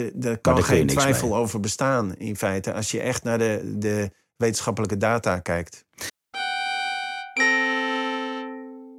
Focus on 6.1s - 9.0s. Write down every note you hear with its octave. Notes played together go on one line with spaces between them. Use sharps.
F#5 G5
C4 A4 A#6 D7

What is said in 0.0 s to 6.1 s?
Er kan geen twijfel over bestaan in feite als je echt naar de, de wetenschappelijke data kijkt.